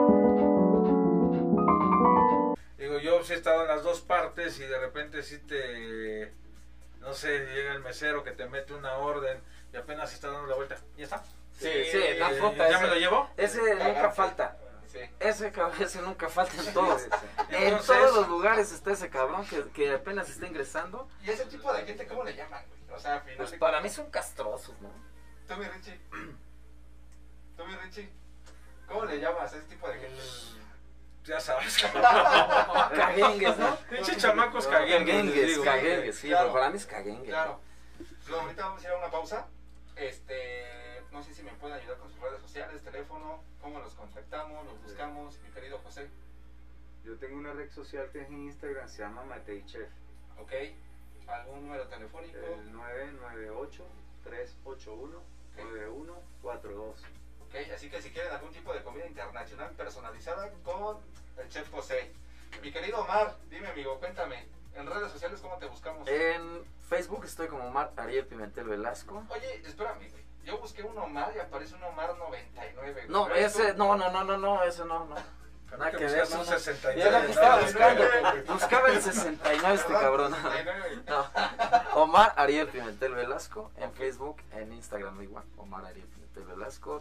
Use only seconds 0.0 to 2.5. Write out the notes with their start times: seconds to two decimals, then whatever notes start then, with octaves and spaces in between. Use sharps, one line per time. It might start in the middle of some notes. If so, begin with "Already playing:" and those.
Already playing: B3 D4 B5
0.08 G#3
0.24 B3
0.41 D4
0.57 F#3
0.73 A3
0.89 C#4
1.04 F3
1.21 B3
1.37 F3
1.52 G#3
1.58 D#6
1.68 D#4 C6 D6
1.80 C6 D6
1.84 F#3
1.92 C6 D6
2.00 B3 B5 C#6
2.16 A#3 A5 B5
2.31 D4